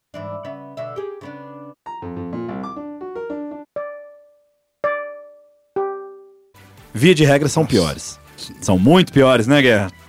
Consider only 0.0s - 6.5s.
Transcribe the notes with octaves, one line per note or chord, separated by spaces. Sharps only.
G#2 E3 D4
C#3 B3 E5
B2 D3 E5
G4 G#4
C#3 B3 D4
A#5
F2
F2
A#2
C2
D6
D4
F#4
A#4
D4
D4
D5
D5
G4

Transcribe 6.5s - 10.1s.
via de regra, são piores. São muito piores, né, Guerra?